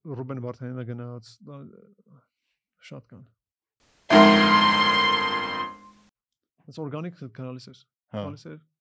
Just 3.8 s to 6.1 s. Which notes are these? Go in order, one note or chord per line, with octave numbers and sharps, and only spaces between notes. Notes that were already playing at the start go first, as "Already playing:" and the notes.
G1 F2 G#3 D#4 A#4 E5 C6